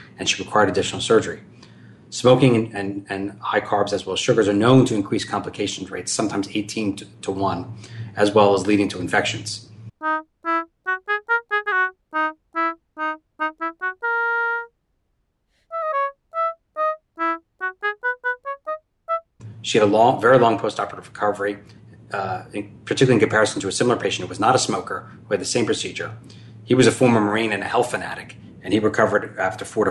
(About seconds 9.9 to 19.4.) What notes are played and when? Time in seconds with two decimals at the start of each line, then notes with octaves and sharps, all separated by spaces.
10.03 D#4
10.46 E4
10.87 F#4
11.09 G#4
11.30 A#4
11.51 G#4
11.67 G#4
11.72 F#4
12.14 D#4
12.56 E4
12.98 D#4
13.40 D#4
13.61 E4
13.82 F#4
14.03 A#4
15.72 E5
15.82 D#5
15.93 C#5
16.35 E5
16.77 D#5
17.19 E4
17.61 F#4
17.83 G#4
18.04 B4
18.24 B4
18.46 C#5
18.67 D#5
19.09 E5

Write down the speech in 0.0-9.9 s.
and she required additional surgery. Smoking and, and, and, high carbs as well as sugars are known to increase complications rates, sometimes 18 to, to 1, as well as leading to infections.